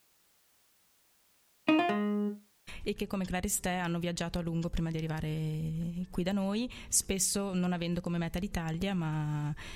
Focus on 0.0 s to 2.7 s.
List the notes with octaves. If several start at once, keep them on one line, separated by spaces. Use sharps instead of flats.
D#4
F4
G#3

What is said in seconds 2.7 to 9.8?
e che come Claristè hanno viaggiato a lungo prima di arrivare qui da noi, spesso non avendo come meta l'Italia ma,